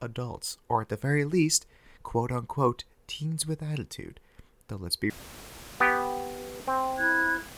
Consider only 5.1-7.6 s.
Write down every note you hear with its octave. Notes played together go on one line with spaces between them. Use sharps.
B3 G4
C4
E4 F#6 G#6